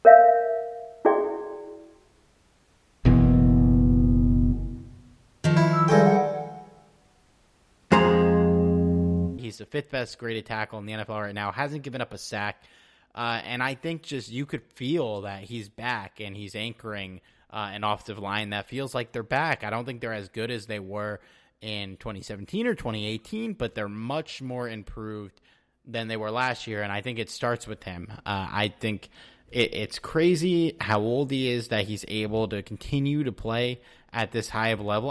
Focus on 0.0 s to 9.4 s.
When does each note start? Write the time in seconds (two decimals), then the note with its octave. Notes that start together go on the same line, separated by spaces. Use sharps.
0.05 A#4 C#5 E5 F5
1.05 E4 F#4 G#4 D5 G5
3.05 F#1 B2 E3
5.44 D#3 F3
5.57 E4
5.73 E6
5.88 G2 G#3 A4 G5
6.05 F#5
7.92 F2 G#3 C5 A#5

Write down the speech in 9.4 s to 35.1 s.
He's the fifth best graded tackle in the NFL right now. Hasn't given up a sack. Uh, and I think just you could feel that he's back and he's anchoring uh, an offensive line that feels like they're back. I don't think they're as good as they were in 2017 or 2018, but they're much more improved than they were last year. And I think it starts with him. Uh, I think it, it's crazy how old he is that he's able to continue to play at this high of a level.